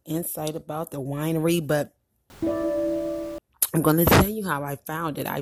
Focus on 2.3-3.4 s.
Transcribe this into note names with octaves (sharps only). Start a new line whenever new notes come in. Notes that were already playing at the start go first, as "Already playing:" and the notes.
E4 D5